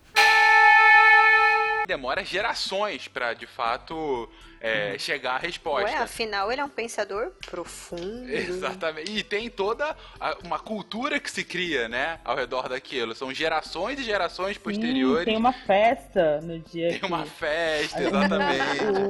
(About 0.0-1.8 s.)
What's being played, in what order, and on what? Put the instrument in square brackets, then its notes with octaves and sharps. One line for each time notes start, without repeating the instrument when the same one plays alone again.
[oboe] A4 [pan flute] G#5